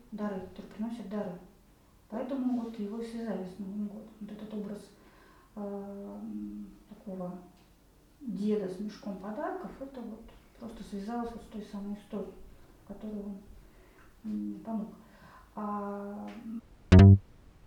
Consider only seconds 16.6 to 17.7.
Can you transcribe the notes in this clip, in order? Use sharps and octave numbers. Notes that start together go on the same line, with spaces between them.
F#2
G2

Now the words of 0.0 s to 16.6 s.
дары, который приносит дары. Поэтому вот его связали с Новым годом. Вот этот образ э, такого деда с мешком подарков, это вот просто связалось вот с той самой историей, которую он помог. А